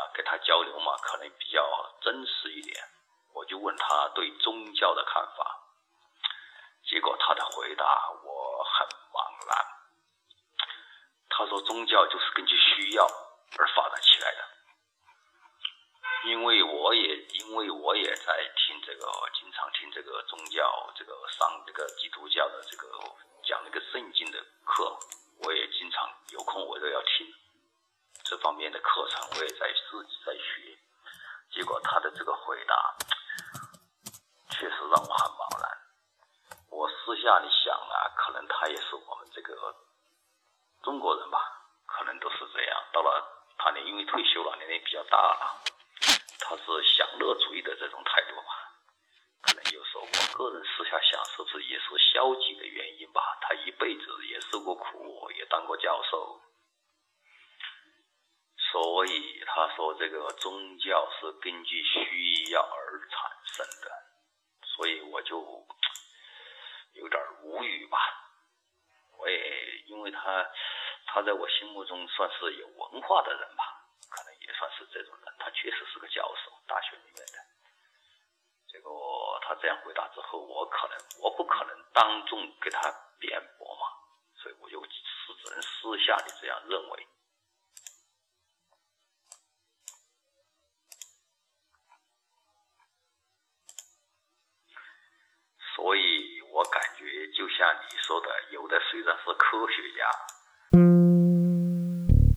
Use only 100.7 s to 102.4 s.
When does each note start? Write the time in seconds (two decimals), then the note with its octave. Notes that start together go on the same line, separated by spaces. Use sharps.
100.73 F3
102.09 D1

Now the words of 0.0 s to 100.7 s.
跟他交流嘛，可能比较真实一点。我就问他对宗教的看法。”回答我很茫然。他说：“宗教就是根据需要而发展起来的。”因为我也因为我也在听这个，经常听这个宗教这个上这个基督教的这个讲那个圣经的课，我也经常有空我都要听这方面的课程，我也在自己在学。结果他的这个回答确实让我很茫然。我私下里想啊，可能他也是我们这个中国人吧，可能都是这样。到了他年因为退休了，年龄比较大了，他是享乐主义的这种态度吧。可能有时候我个人私下想，是不是也是消极的原因吧？他一辈子也受过苦，也当过教授，所以他说这个宗教是根据需要而产生的，所以我就。有点无语吧，我也因为他，他在我心目中算是有文化的人吧，可能也算是这种人。他确实是个教授，大学里面的。结果他这样回答之后，我可能我不可能当众给他辩驳嘛，所以我就是只能私下里这样认为。所以。我感觉就像你说的，有的虽然是科学家，